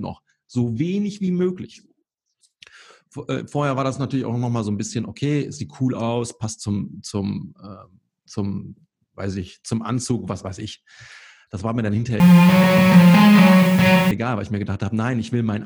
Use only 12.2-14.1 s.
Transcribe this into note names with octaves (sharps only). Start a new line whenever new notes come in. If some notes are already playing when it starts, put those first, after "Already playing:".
Already playing: F3
F#3
F#3
F#3
F3
G#3
F#3
F#3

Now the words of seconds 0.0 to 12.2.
noch so wenig wie möglich. Äh, vorher war das natürlich auch noch mal so ein bisschen okay, sieht cool aus, passt zum zum äh, zum weiß ich zum Anzug, was weiß ich. Das war mir dann hinterher